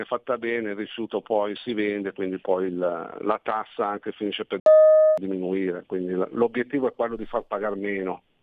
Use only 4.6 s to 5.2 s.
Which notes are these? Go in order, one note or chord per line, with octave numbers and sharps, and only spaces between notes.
D#5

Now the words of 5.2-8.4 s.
diminuire. Quindi l'obiettivo è quello di far pagare meno,